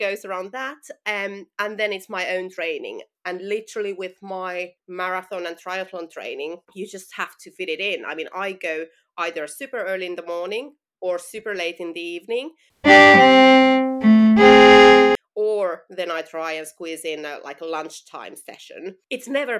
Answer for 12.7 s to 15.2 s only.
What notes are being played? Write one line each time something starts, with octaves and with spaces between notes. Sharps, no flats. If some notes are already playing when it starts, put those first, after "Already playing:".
D4 G4
C4
A3
C4 G#4